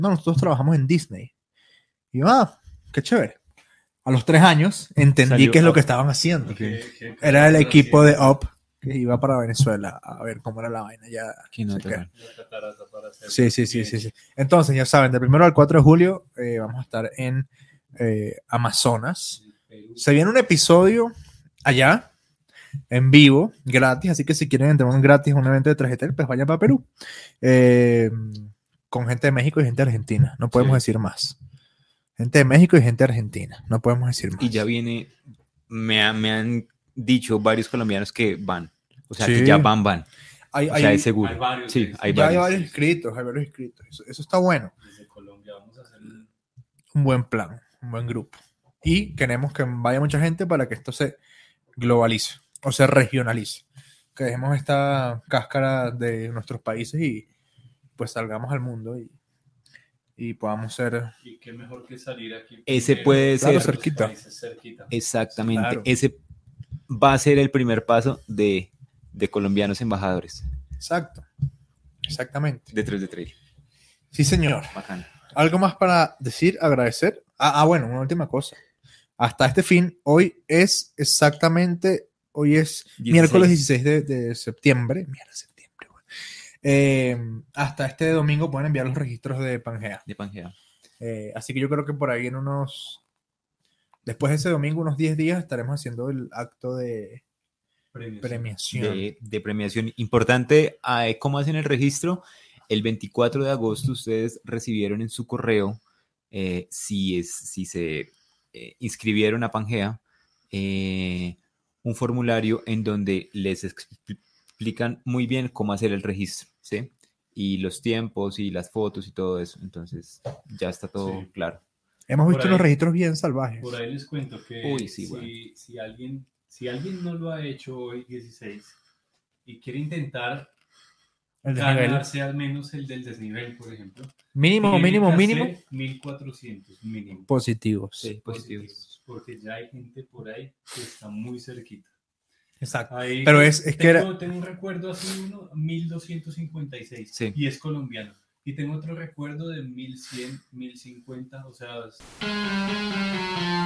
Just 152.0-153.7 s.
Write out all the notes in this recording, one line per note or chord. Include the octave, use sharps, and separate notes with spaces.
G#3
G3
G#3
G3
F#3
F3